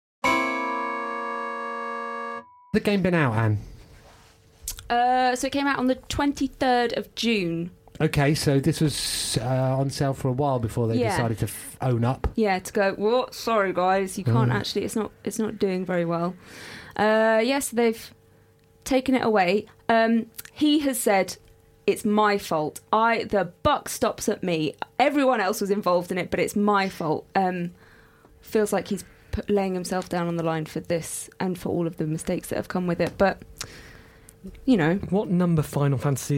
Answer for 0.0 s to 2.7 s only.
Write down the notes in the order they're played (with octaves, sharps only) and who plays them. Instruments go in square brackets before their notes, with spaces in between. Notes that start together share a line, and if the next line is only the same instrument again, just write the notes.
[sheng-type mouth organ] A#3 C#5 [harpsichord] C4 E4 [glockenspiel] B5 C#7